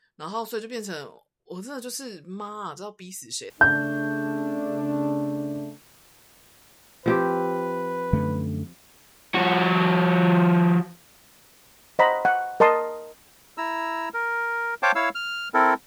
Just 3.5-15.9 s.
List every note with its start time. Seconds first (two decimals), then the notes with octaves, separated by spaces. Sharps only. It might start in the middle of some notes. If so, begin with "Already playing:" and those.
3.61 C#3 A3 D4 G6
7.06 F3 C4 G4 B4
8.13 F#2 D3 A3
9.35 F3 F#4
11.99 C5 D#5 F#5 A#5 B5
12.25 F#5
12.60 A#4 D#5 A5 C6 D#6
13.58 E4 A#5 E6
14.14 A#4
14.83 C5 C#5 F5 G5 A5 D6
14.95 E4 C#5 F5 E6
15.15 F6
15.54 C4 E4 A4 A#4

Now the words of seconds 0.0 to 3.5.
然后所以就变成我真的就是妈啊，知道逼死谁？